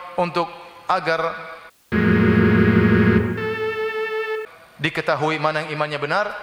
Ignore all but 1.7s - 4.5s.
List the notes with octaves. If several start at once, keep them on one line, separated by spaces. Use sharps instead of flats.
F2 A2 F#3 G#3 A#3
A4